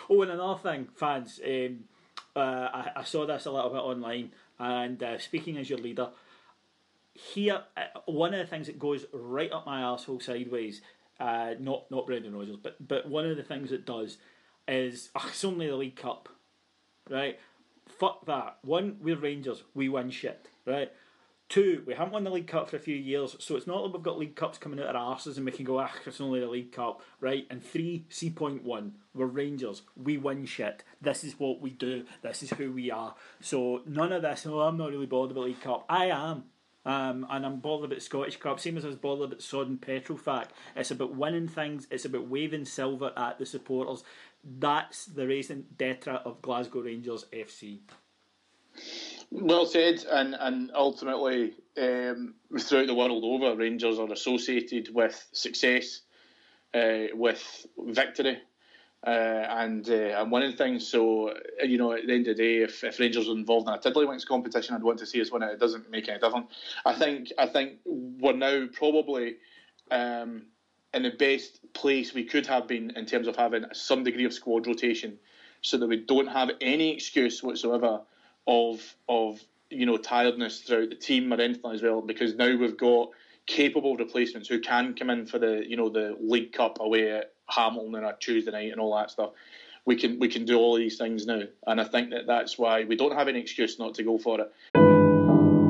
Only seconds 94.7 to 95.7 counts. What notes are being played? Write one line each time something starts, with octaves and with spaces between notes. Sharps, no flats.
G#1 G2 E3 G#3 B4
G#1 G2 E3 G#3